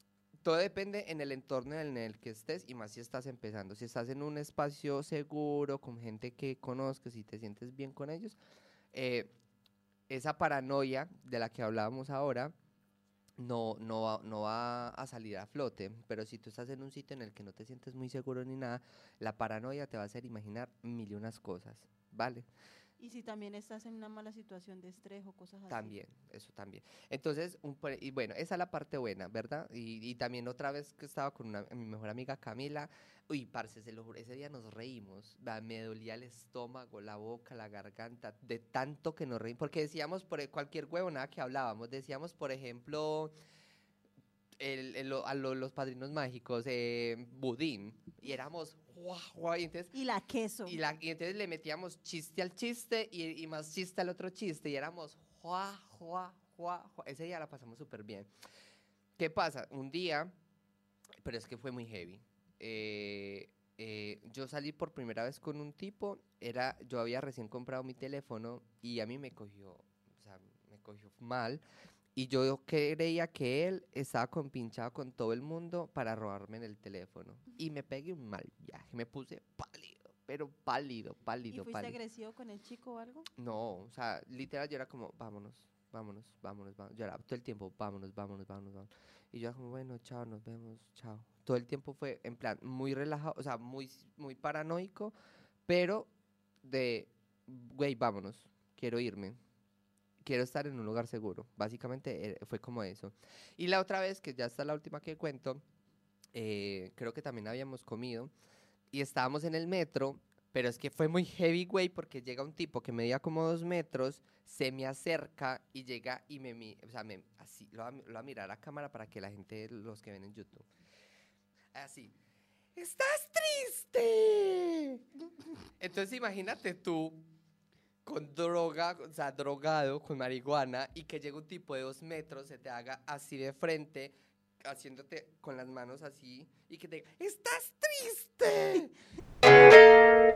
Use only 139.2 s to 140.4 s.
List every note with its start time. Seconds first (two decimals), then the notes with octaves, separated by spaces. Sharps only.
139.43 C#3 E3 G#3 B3
139.70 A#3 A4 D#5 F5